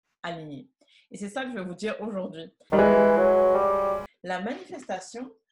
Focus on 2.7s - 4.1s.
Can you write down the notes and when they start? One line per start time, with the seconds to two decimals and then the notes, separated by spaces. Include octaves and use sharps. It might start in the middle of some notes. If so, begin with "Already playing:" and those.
2.72 D#3 G3
2.78 E3 G#3
3.17 F#3
3.55 G3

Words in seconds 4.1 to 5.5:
La manifestation,